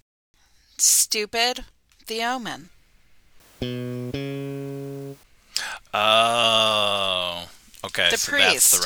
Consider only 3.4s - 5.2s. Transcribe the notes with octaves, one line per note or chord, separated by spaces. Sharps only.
B2
C#3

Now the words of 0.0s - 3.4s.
Stupid. The Omen.